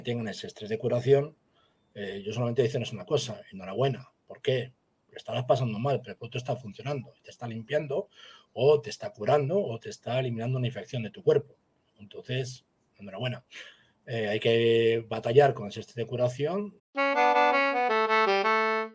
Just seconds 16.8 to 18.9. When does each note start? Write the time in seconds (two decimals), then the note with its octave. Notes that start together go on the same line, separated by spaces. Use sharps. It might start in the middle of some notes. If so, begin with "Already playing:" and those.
16.97 C#4
17.15 B3 D4
17.33 B3 D4
17.52 C#4
17.71 B3
17.89 A3
18.07 A3
18.26 G3
18.44 A3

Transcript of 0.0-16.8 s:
tengan ese estrés de curación, eh, yo solamente dicen es una cosa, enhorabuena. ¿Por qué? Porque estarás pasando mal, pero el producto está funcionando, te está limpiando o te está curando o te está eliminando una infección de tu cuerpo. Entonces, enhorabuena. Eh, hay que batallar con ese de curación